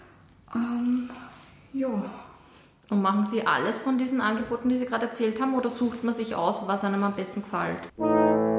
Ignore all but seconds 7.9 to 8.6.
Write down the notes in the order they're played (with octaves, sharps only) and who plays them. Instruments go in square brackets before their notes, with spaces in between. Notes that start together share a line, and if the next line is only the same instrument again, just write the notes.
[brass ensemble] A2 E3 D#4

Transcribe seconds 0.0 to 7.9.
Ähm, ja. Und machen Sie alles von diesen Angeboten, die Sie gerade erzählt haben, oder sucht man sich aus, was einem am besten gefällt?